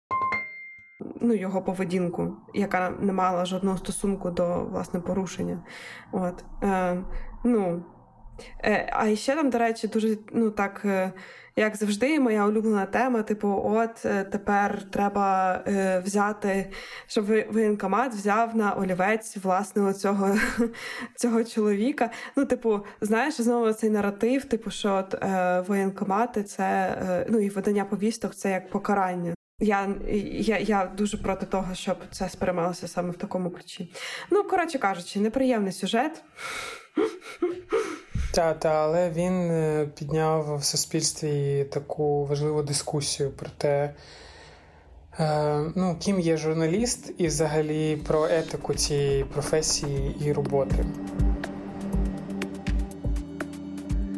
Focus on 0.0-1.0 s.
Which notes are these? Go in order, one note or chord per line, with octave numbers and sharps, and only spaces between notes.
C6
C6
C7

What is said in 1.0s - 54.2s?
ну, його поведінку, яка не мала жодного стосунку до власне порушення. От. Е, ну, Е, а ще там, до речі, дуже ну так, е, як завжди, моя улюблена тема: типу, от е, тепер треба взяти, щоб воєнкомат взяв на олівець власне цього цього чоловіка. Ну, типу, знаєш, знову цей наратив, типу, що от, воєнкомати це ну і видання повісток це як покарання. Я я, я дуже проти того, щоб це сприймалося саме в такому ключі. Ну, коротше кажучи, неприємний сюжет. Та, але він е, підняв в суспільстві таку важливу дискусію про те, е, ну, ким є журналіст, і взагалі про етику цієї професії і роботи.